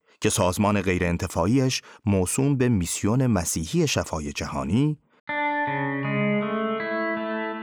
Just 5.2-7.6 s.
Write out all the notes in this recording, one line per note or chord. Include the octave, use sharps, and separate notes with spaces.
D4
C#3
G#3
A3
E4
A3